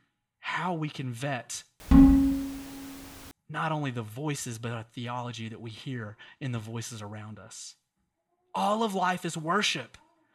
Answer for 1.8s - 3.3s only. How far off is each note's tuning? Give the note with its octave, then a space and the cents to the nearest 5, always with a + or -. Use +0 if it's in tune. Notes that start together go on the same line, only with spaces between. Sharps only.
C#4 -25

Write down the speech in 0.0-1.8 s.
how we can vet